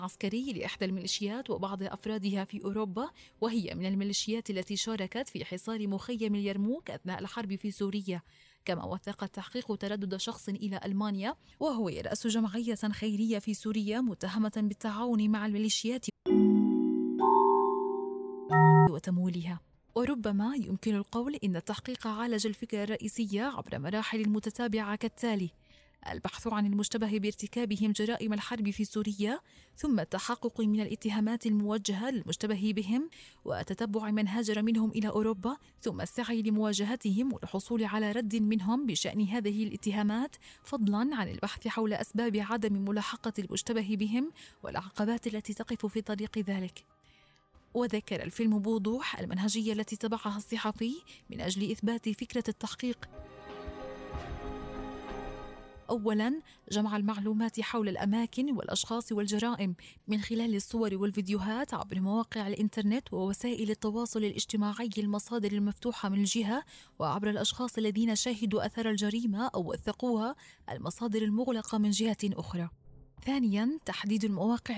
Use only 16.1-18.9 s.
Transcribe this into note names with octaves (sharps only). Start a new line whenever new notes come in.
G#3 B3 D#4 F#4
F#4 G4 G5 A5 A#5 C6
D#3 G4 F#5 A#5 E6 A#6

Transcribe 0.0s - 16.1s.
عسكري لإحدى الميليشيات وبعض أفرادها في أوروبا وهي من الميليشيات التي شاركت في حصار مخيم اليرموك أثناء الحرب في سوريا. كما وثق التحقيق تردد شخص إلى ألمانيا وهو يرأس جمعية خيرية في سوريا متهمة بالتعاون مع الميليشيات